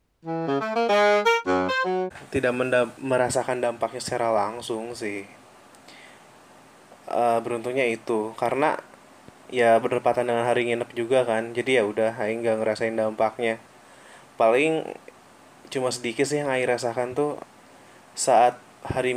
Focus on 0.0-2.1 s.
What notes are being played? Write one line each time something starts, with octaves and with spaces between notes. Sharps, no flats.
E3
C#3
A3
A#3
G#3
A#4
F#2
C5
F#3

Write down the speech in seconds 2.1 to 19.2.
tidak merasakan dampaknya secara langsung sih. Uh, beruntungnya itu karena ya berdepatan dengan hari nginep juga kan jadi ya udah Aing nggak ngerasain dampaknya. Paling cuma sedikit sih yang Aing rasakan tuh saat hari